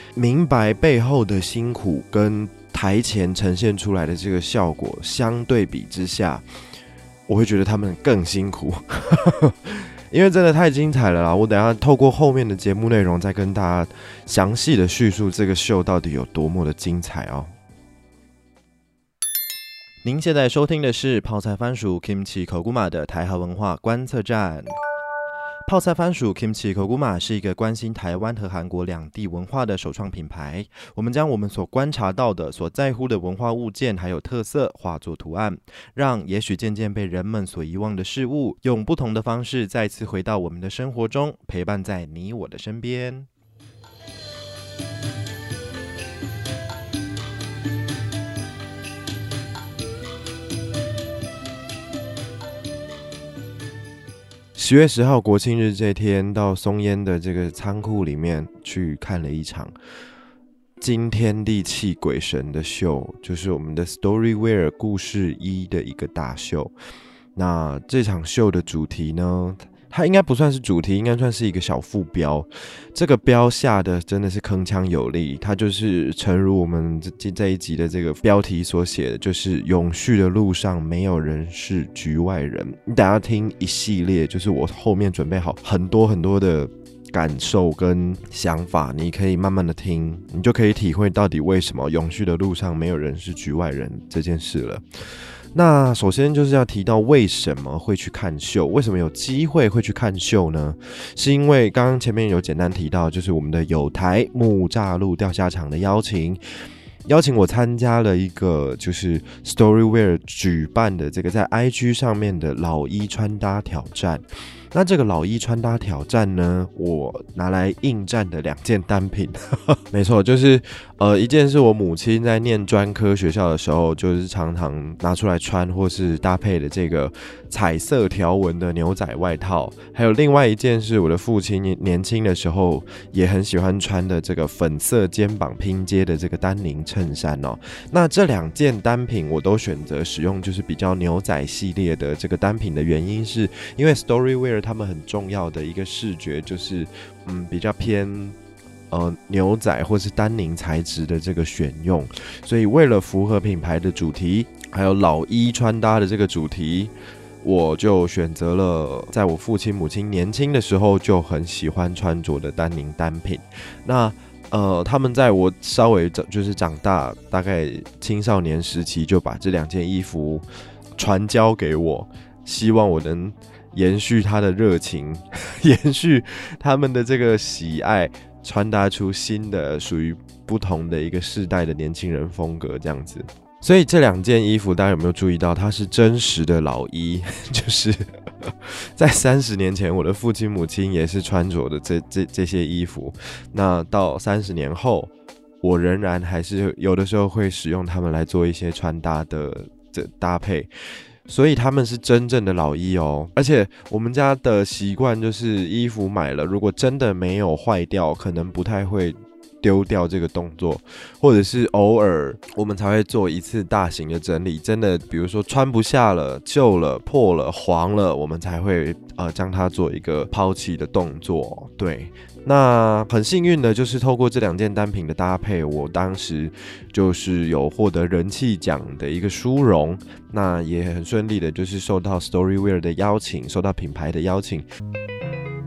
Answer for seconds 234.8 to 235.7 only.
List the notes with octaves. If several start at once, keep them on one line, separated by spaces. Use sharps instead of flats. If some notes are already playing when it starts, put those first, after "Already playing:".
Already playing: G#2
C5
B4
E2 C#3 E3 C5
B4
G#4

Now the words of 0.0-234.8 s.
明白背后的辛苦跟台前呈现出来的这个效果相对比之下，我会觉得他们更辛苦。因为真的太精彩了啦！我等下透过后面的节目内容，再跟大家详细的叙述这个秀到底有多么的精彩哦。您现在收听的是泡菜番薯 Kimchi 口古马的台海文化观测站。泡菜番薯 Kimchi Koguma 是一个关心台湾和韩国两地文化的首创品牌。我们将我们所观察到的、所在乎的文化物件还有特色化作图案，让也许渐渐被人们所遗忘的事物，用不同的方式再次回到我们的生活中，陪伴在你我的身边。十月十号国庆日这天，到松烟的这个仓库里面去看了一场 惊天地泣鬼神的秀，就是我们的 Storywear 故事一的一个大秀。那这场秀的主题呢？它应该不算是主题，应该算是一个小副标。这个标下的真的是铿锵有力，它就是诚如我们这这一集的这个标题所写的，就是永续的路上没有人是局外人。你等下听一系列，就是我后面准备好很多很多的感受跟想法，你可以慢慢的听，你就可以体会到底为什么永续的路上没有人是局外人这件事了。那首先就是要提到为什么会去看秀，为什么有机会会去看秀呢？是因为刚刚前面有简单提到，就是我们的有台木栅路钓虾场的邀请，邀请我参加了一个就是 Storywear 举办的这个在 IG 上面的老衣穿搭挑战。那这个老衣穿搭挑战呢，我拿来应战的两件单品，没错，就是呃，一件是我母亲在念专科学校的时候，就是常常拿出来穿或是搭配的这个彩色条纹的牛仔外套，还有另外一件是我的父亲年年轻的时候也很喜欢穿的这个粉色肩膀拼接的这个丹宁衬衫哦。那这两件单品我都选择使用，就是比较牛仔系列的这个单品的原因，是因为 Storywear。他们很重要的一个视觉就是，嗯，比较偏呃牛仔或是丹宁材质的这个选用，所以为了符合品牌的主题，还有老衣穿搭的这个主题，我就选择了在我父亲母亲年轻的时候就很喜欢穿着的丹宁单品。那呃，他们在我稍微就是长大，大概青少年时期就把这两件衣服传交给我，希望我能。延续他的热情，延续他们的这个喜爱，传达出新的属于不同的一个世代的年轻人风格，这样子。所以这两件衣服，大家有没有注意到，它是真实的老衣？就是在三十年前，我的父亲母亲也是穿着的这这这些衣服。那到三十年后，我仍然还是有的时候会使用它们来做一些穿搭的这搭配。所以他们是真正的老衣哦，而且我们家的习惯就是衣服买了，如果真的没有坏掉，可能不太会丢掉这个动作，或者是偶尔我们才会做一次大型的整理。真的，比如说穿不下了、旧了、破了、黄了，我们才会呃将它做一个抛弃的动作。对。那很幸运的就是透过这两件单品的搭配，我当时就是有获得人气奖的一个殊荣。那也很顺利的，就是受到 Storywear 的邀请，受到品牌的邀请，